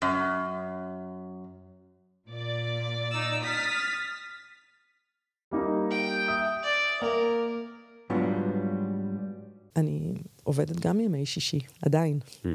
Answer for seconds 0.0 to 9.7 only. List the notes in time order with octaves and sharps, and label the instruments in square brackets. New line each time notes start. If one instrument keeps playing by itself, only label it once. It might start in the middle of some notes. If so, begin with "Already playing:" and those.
[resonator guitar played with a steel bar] F#2
[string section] A#2 D5
[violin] D#4 E6
[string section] D#6 F6 [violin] A6 B6
[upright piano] G3 A#3 D#4
[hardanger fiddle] G5
[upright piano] E5 D#6
[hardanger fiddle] D5
[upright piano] A#3 [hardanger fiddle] A#4
[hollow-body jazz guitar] G#2 F#3 G3 B3 D4 F4